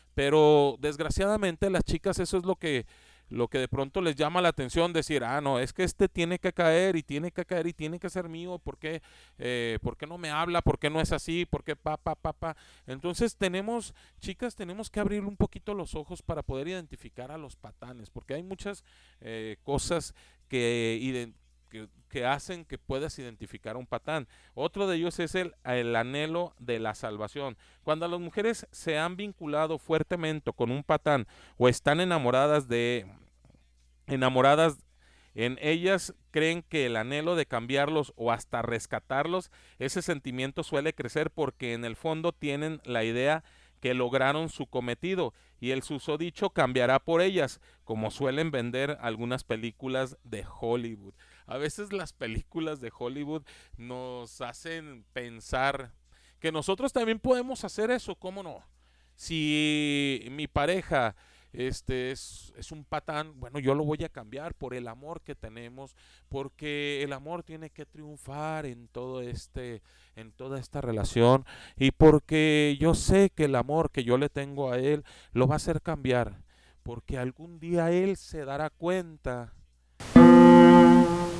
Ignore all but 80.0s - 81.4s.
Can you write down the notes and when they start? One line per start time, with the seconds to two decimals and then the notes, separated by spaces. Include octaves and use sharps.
80.16 F3 B3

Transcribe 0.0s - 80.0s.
pero desgraciadamente las chicas eso es lo que lo que de pronto les llama la atención, decir, ah, no, es que este tiene que caer y tiene que caer y tiene que ser mío, ¿por qué, eh, ¿por qué no me habla? ¿Por qué no es así? ¿Por qué pa, pa, pa, pa? Entonces tenemos, chicas, tenemos que abrir un poquito los ojos para poder identificar a los patanes, porque hay muchas eh, cosas que, que, que hacen que puedas identificar a un patán. Otro de ellos es el, el anhelo de la salvación. Cuando las mujeres se han vinculado fuertemente con un patán o están enamoradas de enamoradas en ellas creen que el anhelo de cambiarlos o hasta rescatarlos, ese sentimiento suele crecer porque en el fondo tienen la idea que lograron su cometido y el susodicho cambiará por ellas, como suelen vender algunas películas de Hollywood. A veces las películas de Hollywood nos hacen pensar que nosotros también podemos hacer eso, ¿cómo no? Si mi pareja este es, es un patán, bueno, yo lo voy a cambiar por el amor que tenemos, porque el amor tiene que triunfar en todo este, en toda esta relación, y porque yo sé que el amor que yo le tengo a él lo va a hacer cambiar, porque algún día él se dará cuenta